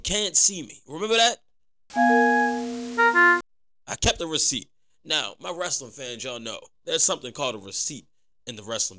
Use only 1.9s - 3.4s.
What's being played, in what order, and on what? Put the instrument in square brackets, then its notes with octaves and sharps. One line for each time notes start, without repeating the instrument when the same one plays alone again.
[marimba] B3 F5 [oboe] G#5
[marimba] A#4
[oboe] A#4
F4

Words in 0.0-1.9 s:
can't see me." Remember that?